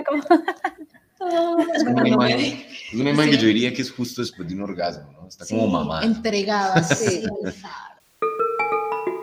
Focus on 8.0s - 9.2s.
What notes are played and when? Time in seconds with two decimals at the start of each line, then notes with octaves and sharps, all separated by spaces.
8.22 A4
8.39 A#4
8.59 G#5
8.72 A4
8.92 B5
9.07 F#4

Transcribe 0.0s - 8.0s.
¿Cómo? Es una, imagen, es una imagen que yo diría que es justo después de un orgasmo, ¿no? Está como mamá. Entregada, sí.